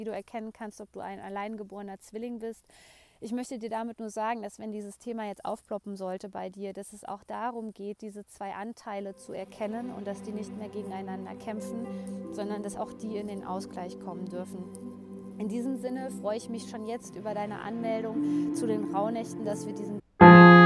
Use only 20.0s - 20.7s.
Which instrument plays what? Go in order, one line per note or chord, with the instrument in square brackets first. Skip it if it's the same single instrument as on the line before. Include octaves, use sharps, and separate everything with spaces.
[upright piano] F3 [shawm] G#4